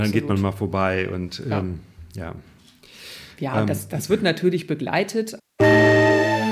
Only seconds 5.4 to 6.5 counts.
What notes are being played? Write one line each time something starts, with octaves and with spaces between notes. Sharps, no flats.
A2 D#4 G4 D#5 A5